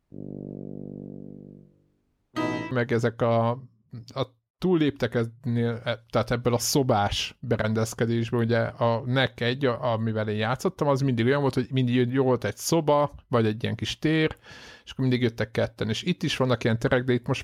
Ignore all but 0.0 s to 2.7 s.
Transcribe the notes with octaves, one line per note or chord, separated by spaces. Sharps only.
G1
A1 B2 D#4 E4